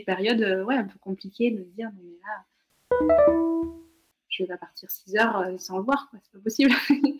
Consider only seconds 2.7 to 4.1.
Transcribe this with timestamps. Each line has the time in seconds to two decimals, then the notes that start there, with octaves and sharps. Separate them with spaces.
2.91 B4
3.00 D#4
3.09 E5
3.18 D5
3.27 E4